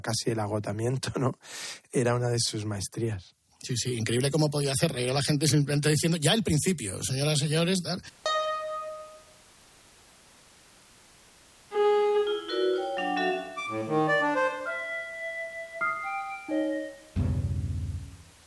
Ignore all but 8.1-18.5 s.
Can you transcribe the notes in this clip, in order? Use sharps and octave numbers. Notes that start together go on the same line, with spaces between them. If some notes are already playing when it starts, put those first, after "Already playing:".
D#5
G#4
E4 F4
E4 F#4 A#4 B4 D5
F4 C#5 G5
F#3 D4 G5
F#3 C#4 F#4 A4 E5 F5
D6
A2
D#3
D5
D4
C5
E5 F6
D#6 F6 C7
G5
D#4 C#5 D#5
B1 E2 G2 C#3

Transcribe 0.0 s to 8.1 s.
casi el agotamiento, ¿no? Era una de sus maestrías. Sí, sí, increíble cómo podía hacer reír a la gente simplemente diciendo, ya el principio, señoras y señores,